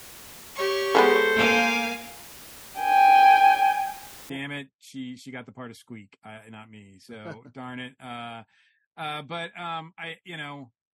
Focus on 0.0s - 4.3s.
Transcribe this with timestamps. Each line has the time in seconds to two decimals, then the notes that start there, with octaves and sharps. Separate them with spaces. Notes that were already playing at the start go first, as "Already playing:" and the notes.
0.54 G4 C#5 C#6
0.95 F3 G#3 B3 A4 C5
1.35 A#3 F5 G#5
2.81 G5 G#5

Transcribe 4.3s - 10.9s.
damn it, she, she got the part of Squeak, uh, not me. So darn it. Uh, uh, but, um, I, you know,